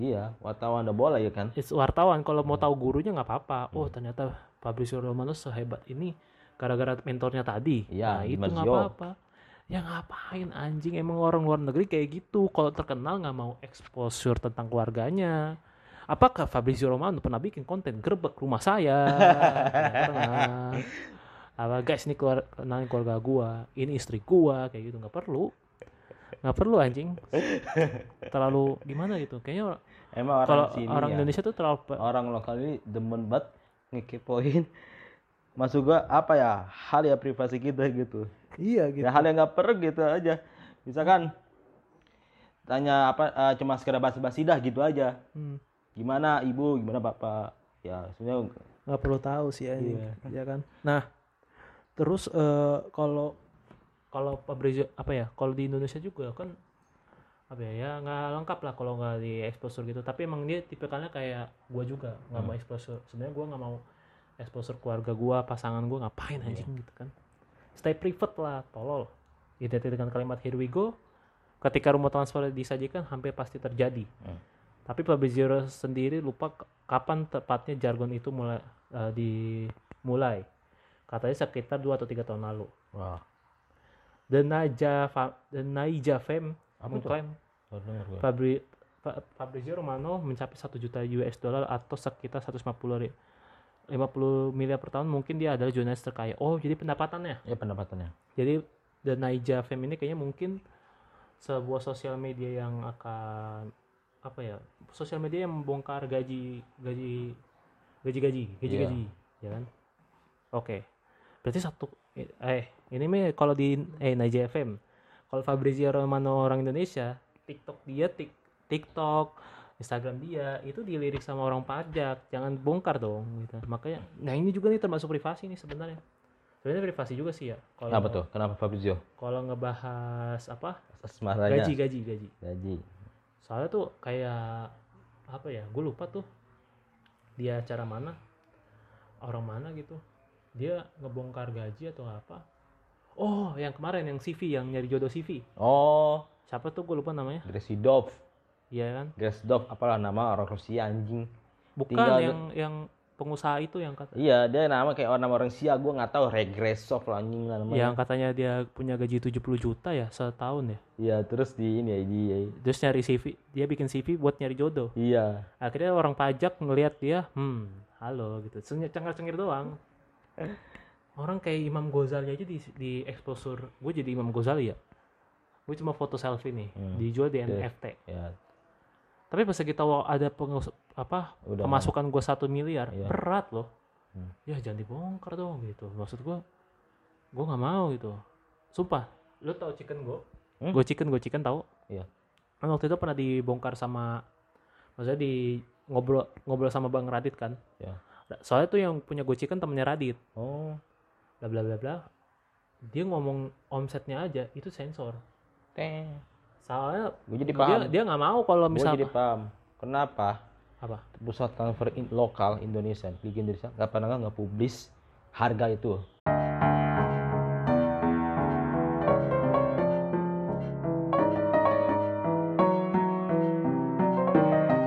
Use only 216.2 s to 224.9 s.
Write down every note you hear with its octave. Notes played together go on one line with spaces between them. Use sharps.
D2 D#5
D2
C#2
C#2
E2 D5
E2
D2
E3
D5
C#2 C#5
C5
C3 D5
C#5
F3 D5
F3
C#2
E3
C#5
G#2 D5
D5
G#2 D#5
C#5
D5
G#2 D5
E3
F#3 C#5
F#3
E3
C3
F#3 D5
C5
C#5
D#3 D5
D#5
C3 D#5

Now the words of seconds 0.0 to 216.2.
Iya wartawan udah bola ya kan? It's wartawan. Kalau mau tahu gurunya nggak apa-apa. Oh ternyata Fabrizio Romano sehebat ini gara-gara mentornya tadi. Iya, nah itu nggak apa-apa. Ya ngapain anjing? Emang orang luar negeri kayak gitu. Kalau terkenal nggak mau exposure tentang keluarganya. Apakah Fabrizio Romano pernah bikin konten gerbek rumah saya? Nggak pernah. Apa guys ini keluar kenalin keluarga gua. Ini istri gua kayak gitu. Nggak perlu. Nggak perlu anjing. Terlalu gimana gitu? Kayaknya emang orang kalau orang ya, Indonesia tuh terlalu orang lokal ini demen banget ngekepoin masuk gua apa ya hal ya privasi kita gitu. Iya ya hal yang nggak perlu gitu aja. Misalkan tanya apa eh, cuma sekedar basa-basi dah gitu aja. Hmm. gimana ibu? Gimana bapak? Ya sebenarnya nggak perlu tahu sih anjing Iya. ya kan? Nah terus eh, kalau kalau Fabrizio apa ya kalau di Indonesia juga kan apa ya ya nggak lengkap lah kalau nggak di exposure gitu. Tapi emang dia tipikalnya kayak gua juga nggak mau exposure. Sebenarnya gua nggak mau exposure keluarga gua pasangan gua ngapain anjing gitu kan. Stay private lah tolol. Identik dengan kalimat here we go. Ketika rumah transfer disajikan hampir pasti terjadi. Hmm. tapi Fabrizio sendiri lupa kapan tepatnya jargon itu mulai eh, dimulai. Katanya sekitar 2 atau tiga tahun lalu. Wah. The Naija The Naija mengklaim. Fabri, Fa- Fabrizio Romano mencapai 1 juta US dollar atau sekitar 150 ri- 50 miliar per tahun mungkin dia adalah jurnalis terkaya. Oh, jadi pendapatannya. ya pendapatannya Jadi The Naija Fame ini kayaknya mungkin sebuah sosial media yang akan apa ya? Sosial media yang membongkar gaji gaji gaji gaji gaji Iya. gaji, ya kan? Oke. Berarti satu eh ini mah kalau di eh Naija FM. Kalau Fabrizio Romano orang Indonesia, TikTok dia tik, TikTok Instagram dia itu dilirik sama orang pajak, jangan bongkar dong gitu. Makanya nah ini juga nih termasuk privasi nih sebenarnya. Sebenarnya privasi juga sih ya. Kalau kenapa tuh? Kenapa Fabrizio? kalau ngebahas apa? Asmaranya gaji gaji gaji. Gaji. Soalnya tuh kayak apa ya gue lupa tuh dia acara mana orang mana gitu. Dia ngebongkar gaji atau apa. Oh yang kemarin yang CV yang nyari jodoh CV oh. Siapa tuh gue lupa namanya. Gresidov iya kan? Gresidov apalah nama orang Rusia anjing. Bukan Tinggal- yang yang pengusaha itu yang kata iya dia nama kayak orang orang Rusia gue nggak tahu Regresov lah anjing lah namanya. Yang katanya dia punya gaji 70 juta ya setahun ya? Iya terus di ini ya di terus nyari CV dia bikin CV buat nyari jodoh. Iya. Akhirnya orang pajak ngelihat dia hmm halo gitu. Cengar cengir doang. Orang kayak Imam Ghazali aja di di exposure. Gue jadi Imam Ghazali ya? Gue cuma foto selfie nih Hmm. dijual di. NFT ya tapi pas kita tahu ada pengus apa Udah pemasukan gue satu miliar Iya. berat loh. Hmm. ya jangan dibongkar dong gitu. Maksud gue gue nggak mau gitu. Sumpah. Lu tahu chicken go Hmm? gue chicken gue chicken tahu. Iya. Kan waktu itu pernah dibongkar sama maksudnya di ngobrol ngobrol sama Bang Radit kan. Ya soalnya tuh yang punya Gojek kan temennya Radit. Oh. Bla bla bla bla. Dia ngomong omsetnya aja itu sensor. Teh soalnya gue jadi dia paham dia nggak mau kalau gue misal jadi paham kenapa apa pusat transfer in lokal Indonesia Liga Indonesia nggak pernah nggak publis harga itu